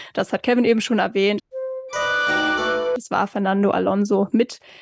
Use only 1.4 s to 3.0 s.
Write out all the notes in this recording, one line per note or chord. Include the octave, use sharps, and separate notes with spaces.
C5
B4 D5 D#5 D6 F#6
D2 D#4 G5 A#5
A3 B4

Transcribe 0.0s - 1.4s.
Das hat Kevin eben schon erwähnt.